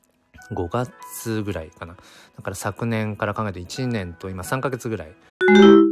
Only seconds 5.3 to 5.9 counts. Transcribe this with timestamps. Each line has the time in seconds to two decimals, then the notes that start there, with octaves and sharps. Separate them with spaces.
5.41 F#4
5.48 G#3
5.55 G4
5.62 E4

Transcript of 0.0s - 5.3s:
5月ぐらいかな。だから昨年から考えて1年と今3ヶ月ぐらい、